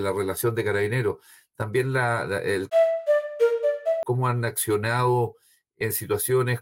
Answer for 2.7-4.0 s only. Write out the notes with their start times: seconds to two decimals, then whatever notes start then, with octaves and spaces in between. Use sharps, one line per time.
2.73 E5
3.07 D5
3.40 A#4
3.63 D5
3.86 E5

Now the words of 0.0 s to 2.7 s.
la relación de carabineros. También el